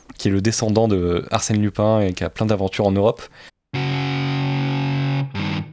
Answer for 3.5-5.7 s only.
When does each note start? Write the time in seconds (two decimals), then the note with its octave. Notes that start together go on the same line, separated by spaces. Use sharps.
3.74 C#3 F#4
5.35 G2 D#3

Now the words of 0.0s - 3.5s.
qui est le descendant de Arsène Lupin et qui a plein d'aventures en Europe,